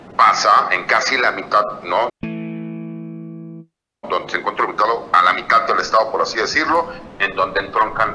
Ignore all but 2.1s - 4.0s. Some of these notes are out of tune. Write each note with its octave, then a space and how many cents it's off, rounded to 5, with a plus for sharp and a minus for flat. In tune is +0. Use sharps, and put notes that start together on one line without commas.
E3 +0 A3 +0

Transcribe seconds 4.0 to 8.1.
Donde se encuentra ubicado a la mitad del Estado, por así decirlo, en donde entroncan